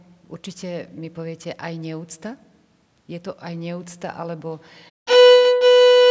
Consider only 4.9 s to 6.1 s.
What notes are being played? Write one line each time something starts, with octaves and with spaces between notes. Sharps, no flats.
B4
B4